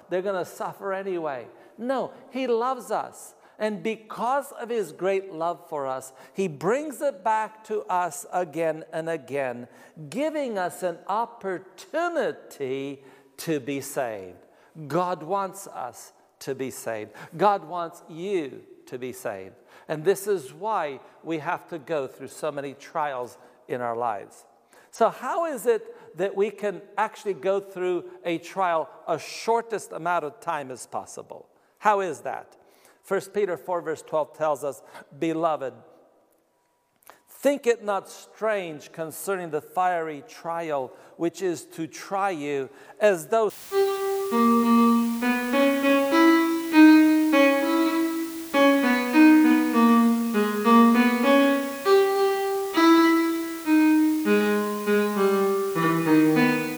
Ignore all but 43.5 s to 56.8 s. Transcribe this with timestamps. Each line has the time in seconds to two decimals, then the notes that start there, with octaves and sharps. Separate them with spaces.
43.72 G4
44.32 A#3
44.62 A#3
45.22 B3
45.53 C#4
45.83 C#4
46.12 E4
46.73 D#4
47.33 C#4
47.63 E4
48.54 C#4
48.83 B3
49.14 D#4
49.44 B3
49.74 A#3
50.35 G#3
50.65 A#3
50.94 B3
51.24 C#4
51.85 G4
52.16 G4
52.75 E4
53.66 D#4
54.26 G#3
54.87 G#3
55.16 G3
55.76 E3
56.06 D#3
56.36 B3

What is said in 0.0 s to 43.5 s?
They're going to suffer anyway. No, He loves us. And because of His great love for us, He brings it back to us again and again, giving us an opportunity to be saved. God wants us to be saved. God wants you to be saved. And this is why we have to go through so many trials in our lives. So, how is it that we can actually go through a trial a shortest amount of time as possible? How is that? 1 Peter 4, verse 12 tells us, Beloved, think it not strange concerning the fiery trial which is to try you, as though